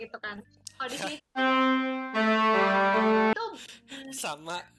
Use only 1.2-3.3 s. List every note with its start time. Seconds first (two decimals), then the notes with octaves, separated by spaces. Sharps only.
1.36 C4
2.14 A3
2.54 G3
2.93 A3